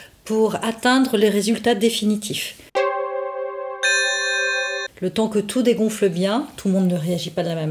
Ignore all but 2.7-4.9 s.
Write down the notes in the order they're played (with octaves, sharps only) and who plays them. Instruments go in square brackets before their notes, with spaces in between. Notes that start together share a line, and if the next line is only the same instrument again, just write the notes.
[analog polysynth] G4 C5 C#5
[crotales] G6 A6 D#7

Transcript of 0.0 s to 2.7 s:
pour atteindre les résultats définitifs.